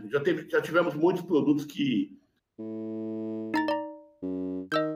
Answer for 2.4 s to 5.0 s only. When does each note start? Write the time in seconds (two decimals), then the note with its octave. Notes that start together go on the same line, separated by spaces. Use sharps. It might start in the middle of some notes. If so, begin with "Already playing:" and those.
2.59 A2
3.54 D#4 A#5 A6
3.68 D5 A#5
4.22 F#2
4.72 D#3 D#5 E6 G6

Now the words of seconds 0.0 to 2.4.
Já, teve, já tivemos muitos produtos que